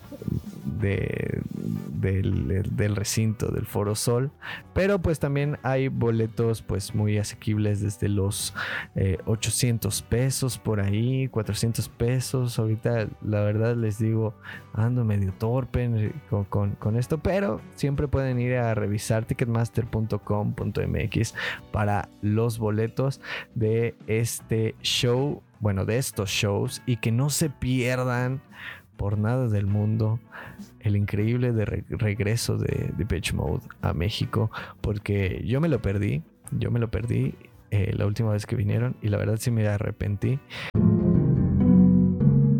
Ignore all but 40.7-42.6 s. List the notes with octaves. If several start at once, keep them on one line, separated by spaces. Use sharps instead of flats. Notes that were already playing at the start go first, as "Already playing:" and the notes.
A2 F3 G#3
E1 C2 F3 G#3
B1 C3 D#3
F1 G2
F#1 F#3 B3
C#3 G#3 A#3